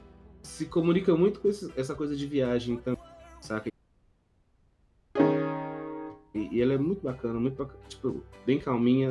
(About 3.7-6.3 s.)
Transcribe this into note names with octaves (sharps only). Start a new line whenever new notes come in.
D#3 C#4 G#4